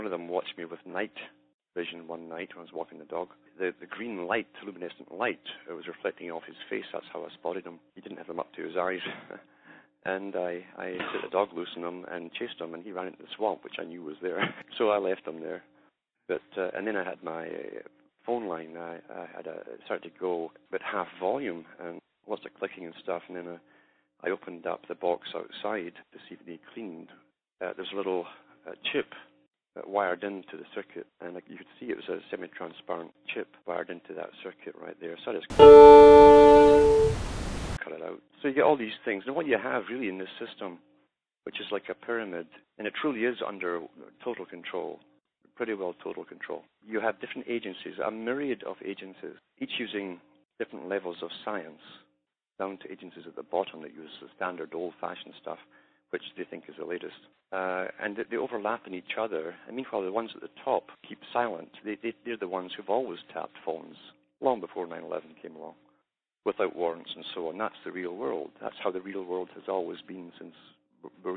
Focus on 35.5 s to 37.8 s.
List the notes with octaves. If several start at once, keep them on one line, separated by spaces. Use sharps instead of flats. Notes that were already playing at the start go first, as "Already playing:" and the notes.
D4 A4